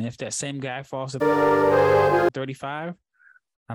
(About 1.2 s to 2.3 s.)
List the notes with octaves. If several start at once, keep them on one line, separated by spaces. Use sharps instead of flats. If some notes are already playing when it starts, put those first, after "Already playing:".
Already playing: G2 D3 A#4 D5
G#4 C5
F4 G#4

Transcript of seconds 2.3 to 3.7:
35, I